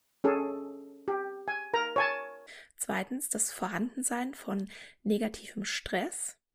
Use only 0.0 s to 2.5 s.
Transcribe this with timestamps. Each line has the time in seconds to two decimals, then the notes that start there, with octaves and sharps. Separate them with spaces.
0.24 C#4 G#4 A4
1.08 G4
1.48 G#5
1.74 A#4 A#5
1.96 C#5 G#5 A5